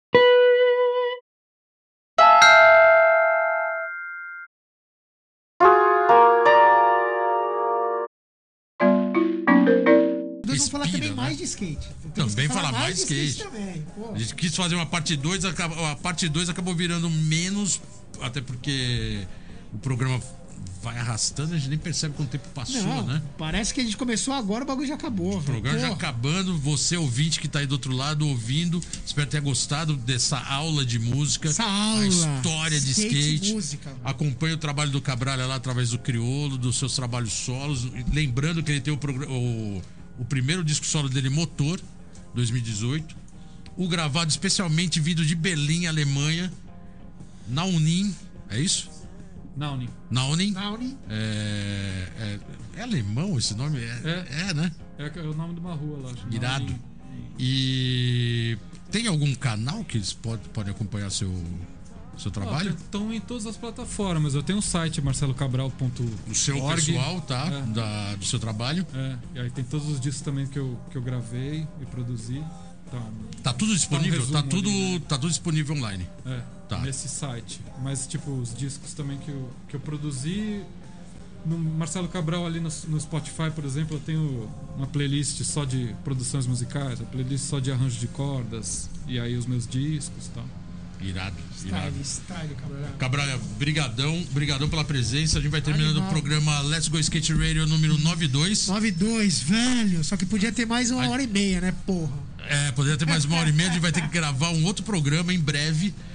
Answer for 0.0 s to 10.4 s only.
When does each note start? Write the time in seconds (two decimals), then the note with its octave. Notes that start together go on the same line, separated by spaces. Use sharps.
0.15 B4
2.18 E5 F5 G#5 A5
2.42 F6 G6 C7
5.60 F4 F#4 G#4
6.09 A#3 G#5
6.45 D5 A#5
8.80 G3 B3 F4 D5 C6
9.15 E4 F4
9.47 F#3 A#3 B3 C#4 D#4
9.66 A#4 C5
9.86 C4 E4 A#4 D5